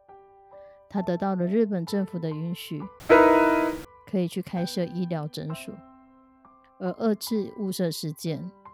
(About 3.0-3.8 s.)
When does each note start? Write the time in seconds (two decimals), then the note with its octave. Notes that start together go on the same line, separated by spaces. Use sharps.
3.09 D#4 E4 A#4 B4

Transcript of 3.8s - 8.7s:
可以去开设医疗诊所。而二次雾社事件，